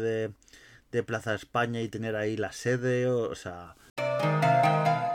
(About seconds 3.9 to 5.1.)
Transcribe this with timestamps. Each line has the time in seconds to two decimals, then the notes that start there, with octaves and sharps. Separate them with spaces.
3.98 C3 D5
4.19 D#3 G#3
4.42 C3 F5
4.63 D#3 G#3 G5
4.85 B2 F5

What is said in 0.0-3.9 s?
de, de Plaza España y tener ahí la sede. O sea,